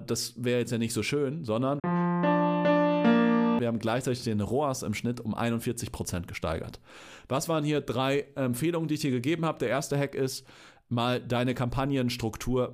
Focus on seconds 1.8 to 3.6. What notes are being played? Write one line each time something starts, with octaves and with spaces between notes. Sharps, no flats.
F3
D4
D4
A#3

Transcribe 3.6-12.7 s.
wir haben gleichzeitig den ROAS im Schnitt um 41% gesteigert. Was waren hier drei Empfehlungen, die ich dir gegeben habe? Der erste Hack ist, mal deine Kampagnenstruktur